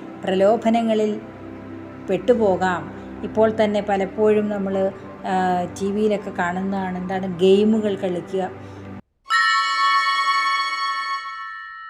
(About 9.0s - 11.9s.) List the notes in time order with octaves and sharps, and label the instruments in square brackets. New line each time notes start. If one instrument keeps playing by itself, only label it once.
[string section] C#6 [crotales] E6 A6 A#6